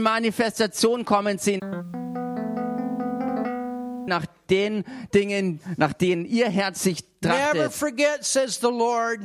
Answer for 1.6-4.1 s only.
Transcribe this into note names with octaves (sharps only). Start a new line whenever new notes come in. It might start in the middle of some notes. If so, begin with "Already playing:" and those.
G3
F3
B3
B3
A3
B3
C4
B3
C4
B3
A3
B3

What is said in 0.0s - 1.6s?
Manifestation kommen sehen,